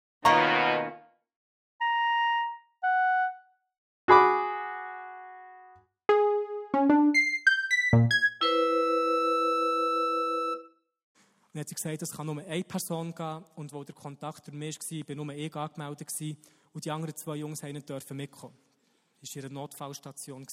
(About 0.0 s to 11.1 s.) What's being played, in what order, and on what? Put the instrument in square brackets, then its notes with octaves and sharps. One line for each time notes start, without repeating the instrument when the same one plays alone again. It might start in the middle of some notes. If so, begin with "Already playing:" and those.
[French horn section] B2 [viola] D#3 F4 [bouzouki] A#3 B3 C#4 [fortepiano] A#5 C#6
[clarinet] A#5
F#5
[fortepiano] F#4 G#4 B5 D6
[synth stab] G#4
C#4
D4
C7
G6
B6
A#2
G#6
[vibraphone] E4 B4 C5 [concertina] E6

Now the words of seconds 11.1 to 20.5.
dann hat sie gesagt, es kann nur eine Person gehen. Und wo der Kontakt durch mich war, bin nur ich angemeldet gewesen. Und die anderen zwei Jungs haben nicht dürfen mitkommen. Das war ihre Notfallstation.